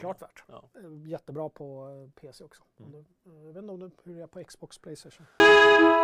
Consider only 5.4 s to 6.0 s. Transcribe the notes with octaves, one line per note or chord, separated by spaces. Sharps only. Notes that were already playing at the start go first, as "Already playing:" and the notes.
Already playing: E4 G#4
E4